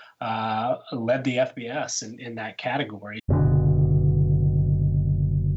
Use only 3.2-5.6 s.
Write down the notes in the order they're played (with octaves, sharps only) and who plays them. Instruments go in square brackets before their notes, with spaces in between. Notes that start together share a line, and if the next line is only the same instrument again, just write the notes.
[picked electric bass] F#1 B2 D3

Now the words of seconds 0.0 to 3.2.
uh, led the FBS in, in that category.